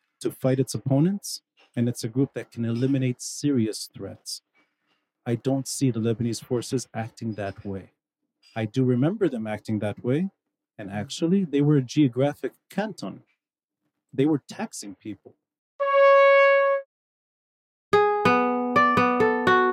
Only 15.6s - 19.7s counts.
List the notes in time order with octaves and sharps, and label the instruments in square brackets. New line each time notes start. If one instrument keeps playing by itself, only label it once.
[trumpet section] C#5
[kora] G#4
B3
D5
B3
A4
F#4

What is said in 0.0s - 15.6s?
to fight its opponents, and it's a group that can eliminate serious threats. I don't see the Lebanese forces acting that way. I do remember them acting that way, and actually, they were a geographic canton. They were taxing people.